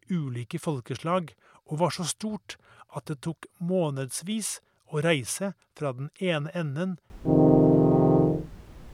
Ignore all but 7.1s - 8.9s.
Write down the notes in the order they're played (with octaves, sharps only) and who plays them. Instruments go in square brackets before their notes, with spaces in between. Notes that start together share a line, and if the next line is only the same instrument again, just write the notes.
[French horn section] F2 C3 D#3